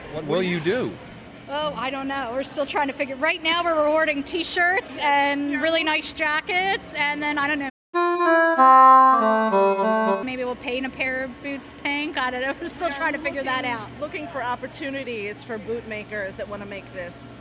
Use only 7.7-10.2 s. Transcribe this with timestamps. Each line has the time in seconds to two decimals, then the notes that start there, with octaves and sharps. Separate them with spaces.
7.95 F4
8.19 F4
8.25 E4
8.57 C4
9.12 A#3
9.20 A3
9.51 G3
9.77 G3
9.82 A3
10.06 G3